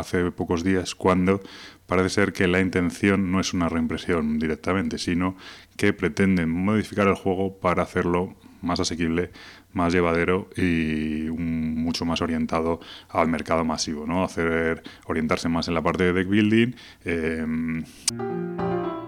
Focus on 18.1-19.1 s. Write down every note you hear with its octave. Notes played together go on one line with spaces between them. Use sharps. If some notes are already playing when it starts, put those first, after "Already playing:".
Already playing: A#2
G4
F3
A#1 G4
F4
E4